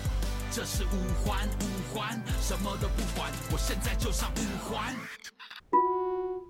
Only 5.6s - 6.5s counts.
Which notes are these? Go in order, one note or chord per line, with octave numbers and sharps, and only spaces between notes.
F4 F#4